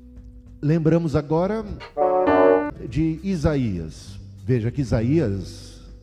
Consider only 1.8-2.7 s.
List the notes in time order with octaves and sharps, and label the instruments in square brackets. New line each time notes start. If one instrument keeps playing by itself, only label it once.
[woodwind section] D3 F#3
[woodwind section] F#2 [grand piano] D4